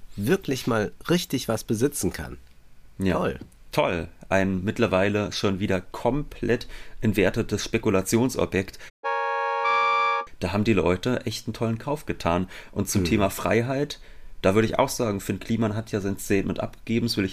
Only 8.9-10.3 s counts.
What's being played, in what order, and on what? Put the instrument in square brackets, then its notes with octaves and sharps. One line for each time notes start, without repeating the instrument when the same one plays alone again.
[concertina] A#4 C#5 G#5
[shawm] D6